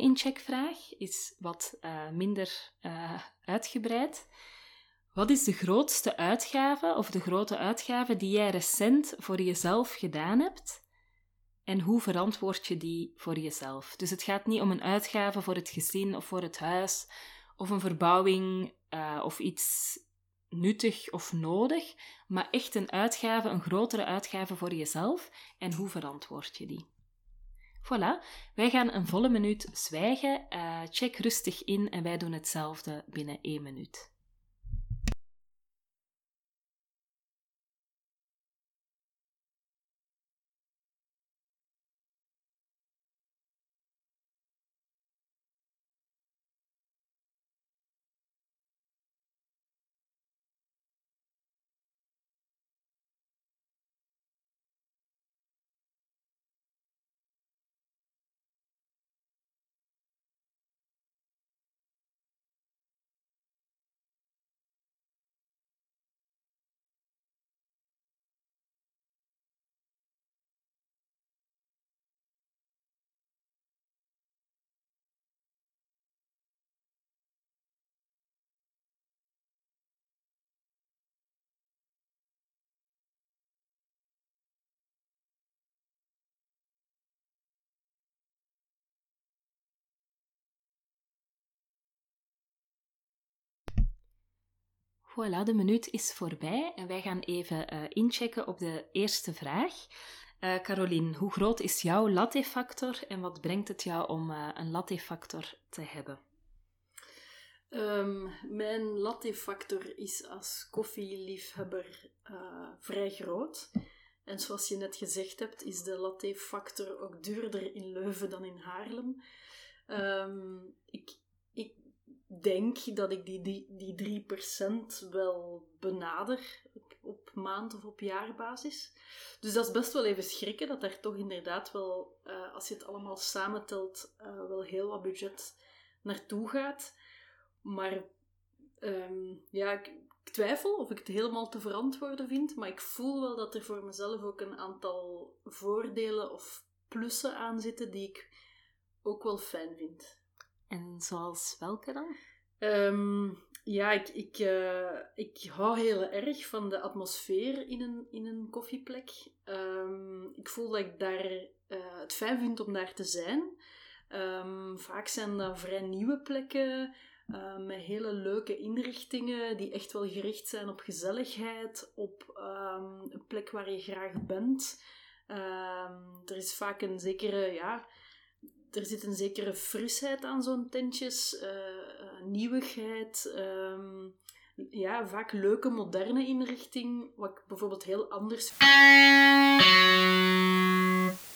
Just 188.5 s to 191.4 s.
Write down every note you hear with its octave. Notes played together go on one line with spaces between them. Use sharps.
C#4
F#3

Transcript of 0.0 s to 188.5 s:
incheckvraag is wat uh, minder uh, uitgebreid. Wat is de grootste uitgave of de grote uitgave die jij recent voor jezelf gedaan hebt? En hoe verantwoord je die voor jezelf? Dus het gaat niet om een uitgave voor het gezin of voor het huis, of een verbouwing uh, of iets nuttig of nodig, maar echt een uitgave, een grotere uitgave voor jezelf. En hoe verantwoord je die? Voilà, wij gaan een volle minuut zwijgen. Uh, check rustig in en wij doen hetzelfde binnen één minuut. Voilà, de minuut is voorbij en wij gaan even uh, inchecken op de eerste vraag. Uh, Caroline, hoe groot is jouw latte-factor en wat brengt het jou om uh, een latte-factor te hebben? Um, mijn latte-factor is als koffieliefhebber vrij groot. En zoals je net gezegd hebt, is de latte-factor ook duurder in Leuven dan in Haarlem. Ik, ik denk dat ik die, die, die 3% wel benader op, maand- of op jaarbasis. Dus dat is best wel even schrikken, dat daar toch inderdaad wel, uh, als je het allemaal samentelt, uh, wel heel wat budget naartoe gaat. Maar um, ja, ik, twijfel of ik het helemaal te verantwoorden vind, maar ik voel wel dat er voor mezelf ook een aantal voordelen of plussen aan zitten die ik ook wel fijn vind. En zoals welke dan? Um, ja, ik, ik, uh, ik hou heel erg van de atmosfeer in een, in een koffieplek. Um, ik voel dat ik daar uh, het fijn vind om daar te zijn. Um, vaak zijn dat vrij nieuwe plekken. Uh, met hele leuke inrichtingen die echt wel gericht zijn op gezelligheid, op een plek waar je graag bent. er is vaak een zekere ja, er zit een zekere frisheid aan zo'n tentjes, uh, nieuwigheid, um, ja, vaak leuke moderne inrichting, wat ik bijvoorbeeld heel anders